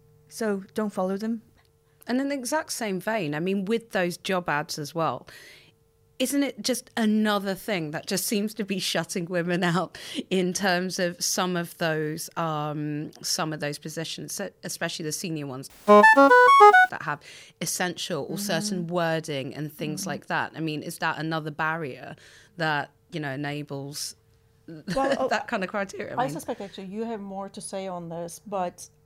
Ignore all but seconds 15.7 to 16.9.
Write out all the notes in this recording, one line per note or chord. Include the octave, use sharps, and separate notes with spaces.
G#3
A5
C#4
B4
C#6
G#4
F#5